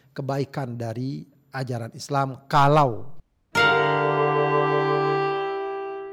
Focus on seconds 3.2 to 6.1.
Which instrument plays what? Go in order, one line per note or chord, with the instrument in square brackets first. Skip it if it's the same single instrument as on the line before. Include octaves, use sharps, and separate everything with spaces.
[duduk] D3 [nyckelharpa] E4 G4 [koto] A#4 F5 F#5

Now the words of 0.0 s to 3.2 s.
kebaikan dari ajaran Islam kalau